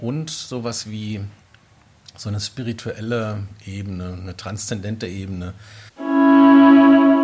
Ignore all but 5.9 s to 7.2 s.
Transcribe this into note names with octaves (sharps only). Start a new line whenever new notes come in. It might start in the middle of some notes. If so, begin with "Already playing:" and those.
C#4 E4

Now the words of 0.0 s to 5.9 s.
und sowas wie so eine spirituelle Ebene, eine transzendente Ebene